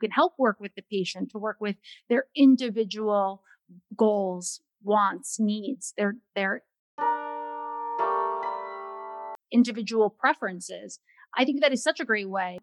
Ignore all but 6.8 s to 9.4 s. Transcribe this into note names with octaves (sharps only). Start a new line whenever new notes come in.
D4 A#4
G3 A3 A#3
B5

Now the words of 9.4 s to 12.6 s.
individual preferences I think that is such a great way.